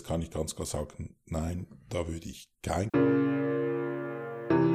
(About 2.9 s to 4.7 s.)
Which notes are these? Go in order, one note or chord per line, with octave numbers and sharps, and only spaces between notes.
A#2 C#3
C3 E3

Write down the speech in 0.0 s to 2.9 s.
kann ich ganz klar sagen. Nein, da würde ich kein